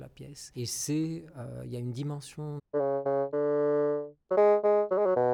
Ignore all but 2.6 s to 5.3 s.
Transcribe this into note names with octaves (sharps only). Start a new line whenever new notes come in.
D3
C#3
C#3
D3
F#3
G#3
G#3
F#3
G#3
F#3
B2